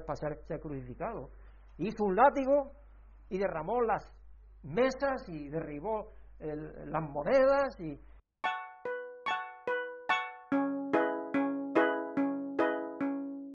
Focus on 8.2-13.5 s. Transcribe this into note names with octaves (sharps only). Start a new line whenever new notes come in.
F#5 A5 C#6
B4
F#5 A5 C#6
B4
F#5 A5 C#6
C#4
E4 G#4 B4 D#5
C#4
E4 G#4 B4 D#5
C#4
E4 G#4 B4 D#5
C#4